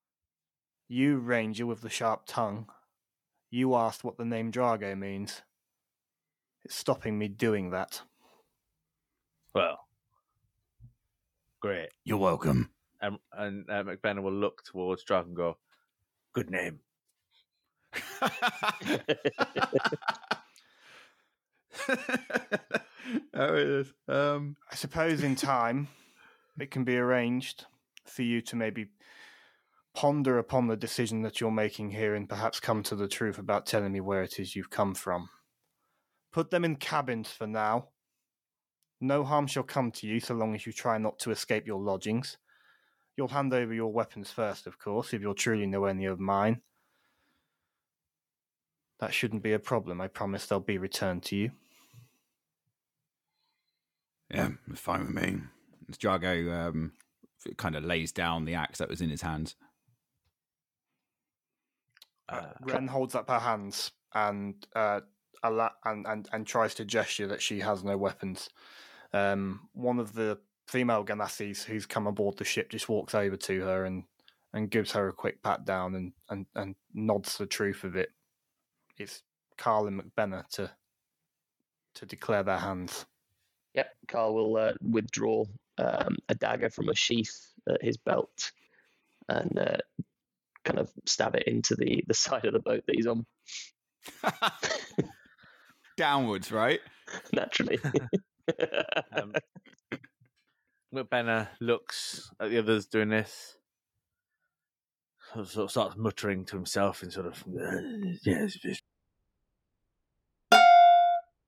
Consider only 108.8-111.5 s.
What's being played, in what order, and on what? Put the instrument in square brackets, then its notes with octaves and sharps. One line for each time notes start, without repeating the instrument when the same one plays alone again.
[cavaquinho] F5 F#5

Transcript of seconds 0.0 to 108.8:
you, Ranger with the sharp tongue, you asked what the name Drago means. It's stopping me doing that. Well, great. You're welcome. And, and uh, McBenner will look towards Drago and go, "Good name." oh, it is. Um, I suppose in time it can be arranged for you to maybe ponder upon the decision that you're making here and perhaps come to the truth about telling me where it is you've come from. Put them in cabins for now. No harm shall come to you so long as you try not to escape your lodgings. You'll hand over your weapons first, of course, if you're truly nowhere near mine. That shouldn't be a problem. I promise they'll be returned to you. yeah, it's fine with me. As Drago um, kind of lays down the axe that was in his hands. Uh, Wren holds up her hands and uh, and, and and tries to gesture that she has no weapons. Um, one of the female Genasis who's come aboard the ship just walks over to her and, and gives her a quick pat down and, and, and nods the truth of it. It's Karl and McBenner to to declare their hands. Yep, Karl will uh, withdraw um, a dagger from a sheath at his belt and uh, kind of stab it into the, the side of the boat that he's on, Downwards, right? naturally. um, McBenner looks at the others doing this. Sort of starts muttering to himself and sort of